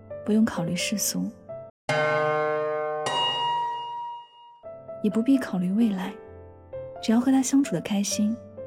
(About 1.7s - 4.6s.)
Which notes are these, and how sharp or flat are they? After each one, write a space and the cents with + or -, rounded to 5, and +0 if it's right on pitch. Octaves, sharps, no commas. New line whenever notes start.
D#3 -35
A#5 +35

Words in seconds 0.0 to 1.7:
不用考虑世俗，